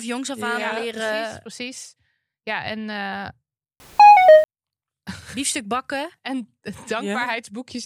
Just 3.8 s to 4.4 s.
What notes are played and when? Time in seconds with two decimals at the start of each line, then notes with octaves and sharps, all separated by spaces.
3.99 G#5
4.17 F#5
4.28 D#5